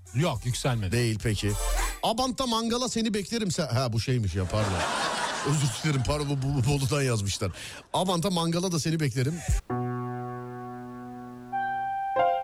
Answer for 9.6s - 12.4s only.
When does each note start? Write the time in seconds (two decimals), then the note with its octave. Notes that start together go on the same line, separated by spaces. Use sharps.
9.70 B2
11.52 G5
12.16 C5 F5